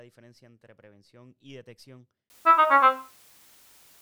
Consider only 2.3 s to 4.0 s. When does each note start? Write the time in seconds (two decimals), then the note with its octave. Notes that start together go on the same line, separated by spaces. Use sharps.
2.46 E4
2.58 D#4
2.71 C#4
2.82 C4